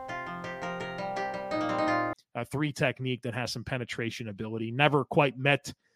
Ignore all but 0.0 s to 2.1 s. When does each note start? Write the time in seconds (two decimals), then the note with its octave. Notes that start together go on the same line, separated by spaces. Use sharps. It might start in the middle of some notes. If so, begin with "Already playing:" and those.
Already playing: C4
0.08 C3 F4
0.26 F3
0.44 C3 G4
0.62 F3 A#4
0.80 C3 A#4
0.98 G3
1.16 C3 G4
1.34 G3
1.51 A#2 D#4
1.61 A#3
1.69 G3 C4
1.78 D#4
1.87 A#2 F4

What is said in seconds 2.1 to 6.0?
a, three technique that has some penetration ability. Never quite met